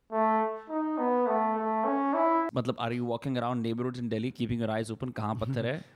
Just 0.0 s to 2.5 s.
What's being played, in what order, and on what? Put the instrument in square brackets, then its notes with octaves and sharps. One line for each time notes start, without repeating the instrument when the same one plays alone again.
[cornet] A3
D#4
B3
A3
A3
C#4
E4